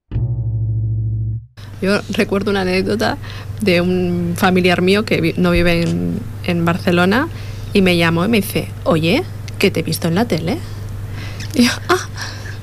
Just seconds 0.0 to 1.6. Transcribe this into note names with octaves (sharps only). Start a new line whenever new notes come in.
B1 A2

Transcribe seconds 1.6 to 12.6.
yo recuerdo una anécdota de un familiar mío que vi- no vive en, en Barcelona y me llamó y me dice, oye, que te he visto en la tele. Y yo, ah,